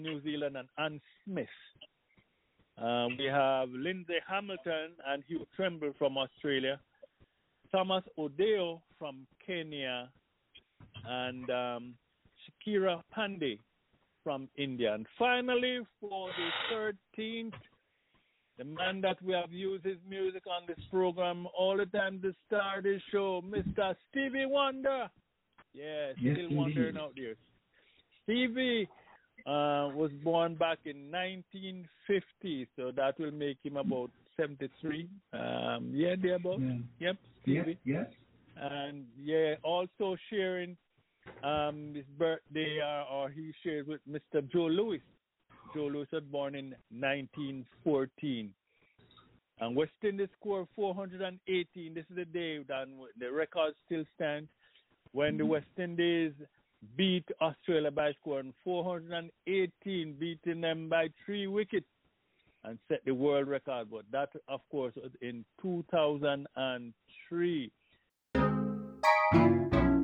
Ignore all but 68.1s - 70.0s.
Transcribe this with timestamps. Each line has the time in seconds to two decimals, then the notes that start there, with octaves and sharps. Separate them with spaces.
68.35 D2 G#3 C4
69.03 D#5 G#5 A#5 C#6 B6 D7
69.31 G2 A#2 C#3 E3 E4 F4
69.71 B1 F#2 B2 F3 C#4 E4